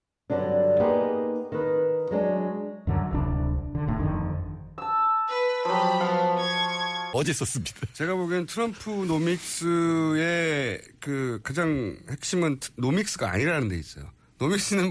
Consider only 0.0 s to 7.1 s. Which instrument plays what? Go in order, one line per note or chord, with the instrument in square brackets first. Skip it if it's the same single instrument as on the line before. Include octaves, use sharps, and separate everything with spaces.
[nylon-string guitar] G2 D3 F#3 D4
A#3 B3 D#4 G4 G#4 C5
D#3 B4
F#3 G#3 D4
[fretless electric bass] F#2 D3 F#3
D1 C2 D4
D3
F1 A2
G1 F2 D3 D#3
[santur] A5 E6
[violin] B4
[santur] F3 F#3 [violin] G4 B5
[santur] F3 F5 [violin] B3
[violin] C#6 G#6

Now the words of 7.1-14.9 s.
어제 썼습니다. 제가 보기엔 트럼프노믹스의 그 가장 핵심은 트- nomics가 아니라는 데 있어요. nomics는